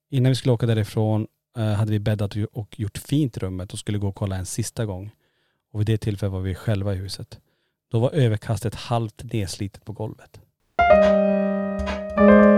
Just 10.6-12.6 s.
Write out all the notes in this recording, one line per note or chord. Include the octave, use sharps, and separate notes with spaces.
F5
G3 D#5
G#3 D5
C5
D5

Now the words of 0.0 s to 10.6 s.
Innan vi skulle åka därifrån eh, hade vi bäddat och- och gjort fint i rummet och skulle gå och kolla en sista gång. Och vid det tillfället var vi själva i huset. Då var överkastet halvt nedslitet på golvet.